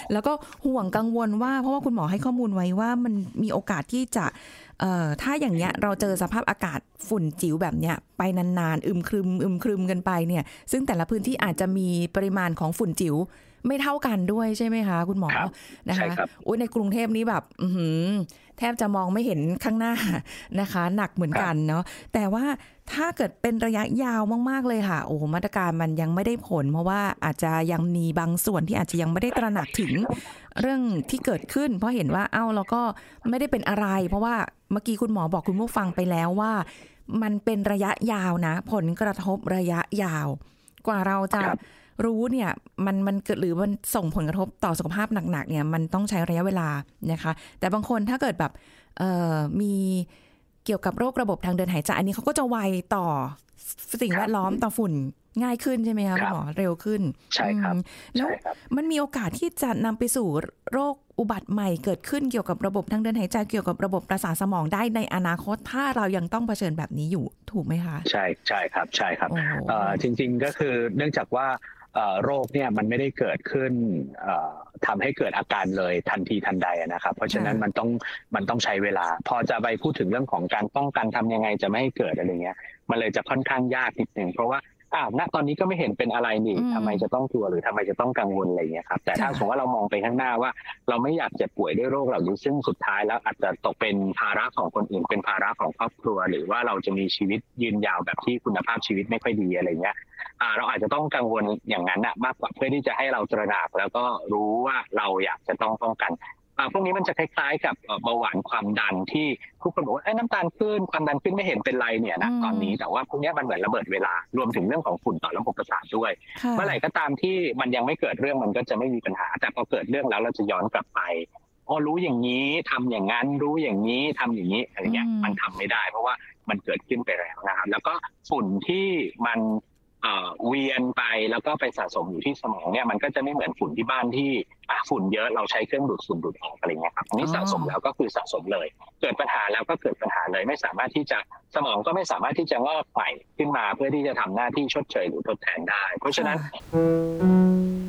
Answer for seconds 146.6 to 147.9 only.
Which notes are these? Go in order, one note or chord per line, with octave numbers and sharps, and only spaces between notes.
E3
F#3